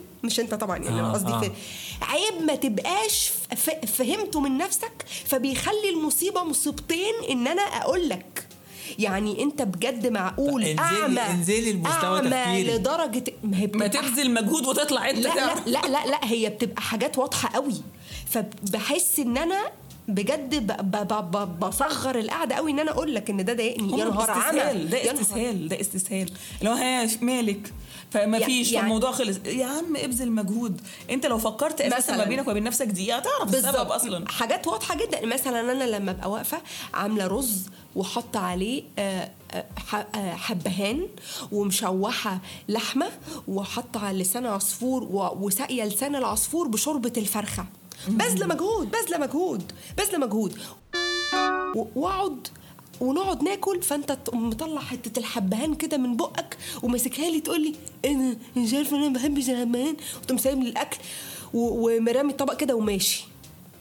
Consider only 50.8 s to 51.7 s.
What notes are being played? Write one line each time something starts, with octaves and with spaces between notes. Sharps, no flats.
F4 D5
D4 F#4 F#5 D#6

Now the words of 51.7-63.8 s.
واقعد ونقعد ناكل فأنت تقوم مطلع حتة الحبهان كده من بقك وماسكها لي تقول لي أنا مش عارفه أنا ما بحبش الحبهان؟ وتقوم سايب لي الأكل ومرامي الطبق كده وماشي.